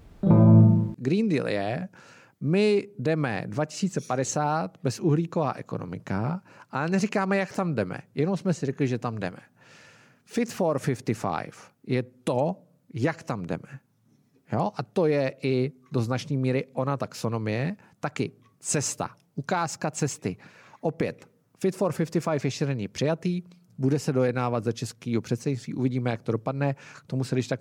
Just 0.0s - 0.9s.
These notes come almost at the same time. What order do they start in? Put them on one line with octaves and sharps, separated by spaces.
G3 E3 A2